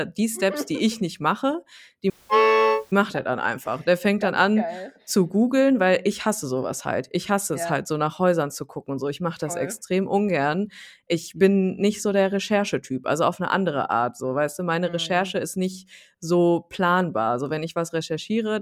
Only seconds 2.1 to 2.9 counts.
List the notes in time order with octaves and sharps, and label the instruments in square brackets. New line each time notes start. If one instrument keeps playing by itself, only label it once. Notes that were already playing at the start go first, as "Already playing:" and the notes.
[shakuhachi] A4 [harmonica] C#5 A5 C#6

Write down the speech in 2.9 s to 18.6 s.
macht er dann einfach. Der fängt dann an Geil. zu googeln, weil ich hasse sowas halt. Ich hasse es Ja. halt, so nach Häusern zu gucken und so. Ich mache das Voll. extrem ungern. Ich bin nicht so der Recherchetyp, also auf eine andere Art. So, weißt du, meine Mhm. Recherche ist nicht so planbar. So, wenn ich was recherchiere,